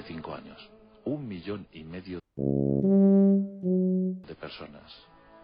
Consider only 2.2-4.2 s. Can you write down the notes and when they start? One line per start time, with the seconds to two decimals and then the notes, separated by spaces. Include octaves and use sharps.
2.38 C#2
2.83 G3
3.64 F#3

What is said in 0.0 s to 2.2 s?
cinco años. Un millón y medio